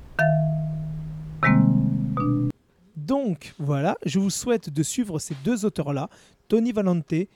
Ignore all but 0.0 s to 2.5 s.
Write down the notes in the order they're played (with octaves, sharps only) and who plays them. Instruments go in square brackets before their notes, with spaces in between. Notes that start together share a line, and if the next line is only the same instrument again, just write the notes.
[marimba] D#3 E5 F5 A6
C3 D#3 G3 G#3 A#3 C4
B2 D4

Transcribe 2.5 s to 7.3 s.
Donc voilà, je vous souhaite de suivre ces deux auteurs-là, Tony Valente